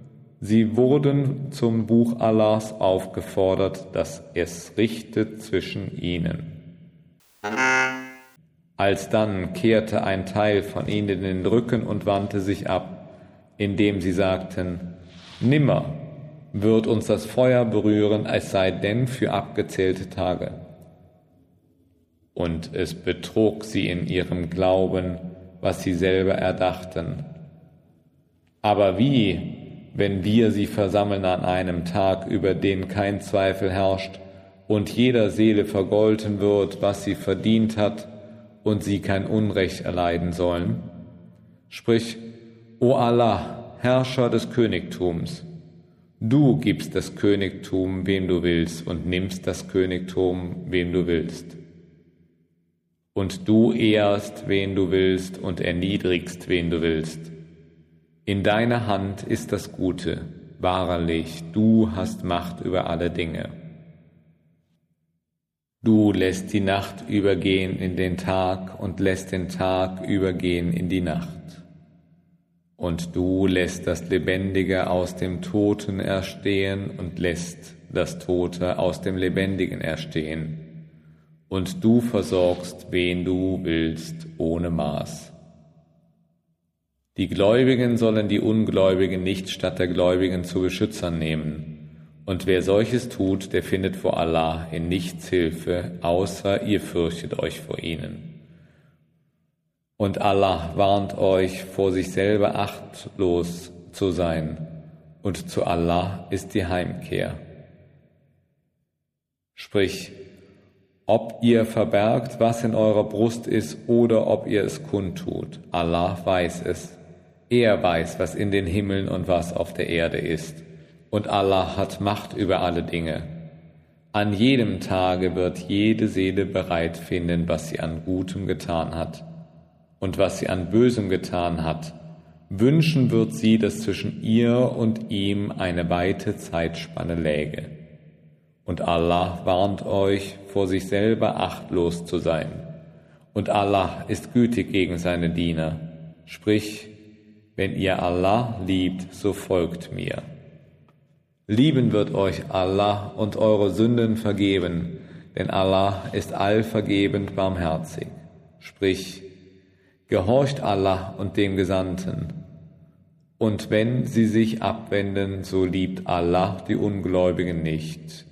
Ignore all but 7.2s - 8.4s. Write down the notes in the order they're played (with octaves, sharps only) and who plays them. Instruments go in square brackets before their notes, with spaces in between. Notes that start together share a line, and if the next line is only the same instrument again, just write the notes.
[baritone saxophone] G#2
A2
C3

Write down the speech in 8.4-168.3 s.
Alsdann kehrte ein Teil von ihnen den Rücken und wandte sich ab, indem sie sagten, Nimmer wird uns das Feuer berühren, es sei denn für abgezählte Tage und es betrog sie in ihrem Glauben, was sie selber erdachten. Aber wie, wenn wir sie versammeln an einem Tag, über den kein Zweifel herrscht, und jeder Seele vergolten wird, was sie verdient hat, und sie kein Unrecht erleiden sollen? Sprich, O Allah, Herrscher des Königtums, du gibst das Königtum, wem du willst, und nimmst das Königtum, wem du willst und du ehrst, wen du willst, und erniedrigst, wen du willst. In deiner Hand ist das Gute, wahrlich, du hast Macht über alle Dinge. Du lässt die Nacht übergehen in den Tag und lässt den Tag übergehen in die Nacht. Und du lässt das Lebendige aus dem Toten erstehen und lässt das Tote aus dem Lebendigen erstehen und du versorgst, wen du willst, ohne Maß. Die Gläubigen sollen die Ungläubigen nicht statt der Gläubigen zu Beschützern nehmen. Und wer solches tut, der findet vor Allah in nichts Hilfe, außer ihr fürchtet euch vor ihnen. Und Allah warnt euch, vor sich selber achtlos zu sein, und zu Allah ist die Heimkehr. Sprich, ob ihr verbergt, was in eurer Brust ist, oder ob ihr es kundtut. Allah weiß es. Er weiß, was in den Himmeln und was auf der Erde ist. Und Allah hat Macht über alle Dinge. An jedem Tage wird jede Seele bereit finden, was sie an Gutem getan hat. Und was sie an Bösem getan hat, wünschen wird sie, dass zwischen ihr und ihm eine weite Zeitspanne läge. Und Allah warnt euch, vor sich selber achtlos zu sein. Und Allah ist gütig gegen seine Diener. Sprich, wenn ihr Allah liebt, so folgt mir. Lieben wird euch Allah und eure Sünden vergeben, denn Allah ist allvergebend barmherzig. Sprich, gehorcht Allah und dem Gesandten und wenn sie sich abwenden, so liebt Allah die Ungläubigen nicht.